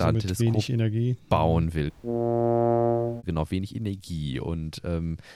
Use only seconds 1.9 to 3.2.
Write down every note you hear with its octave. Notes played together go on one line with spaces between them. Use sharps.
A#2